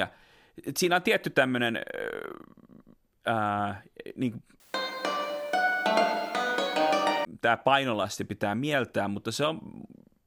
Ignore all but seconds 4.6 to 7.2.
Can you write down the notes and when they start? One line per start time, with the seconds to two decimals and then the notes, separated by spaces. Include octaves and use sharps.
4.74 C5
5.05 D5
5.53 F#5
5.86 A3
5.97 F5
6.35 B3
6.58 C#5
6.76 D#3
6.92 D5
7.07 A#5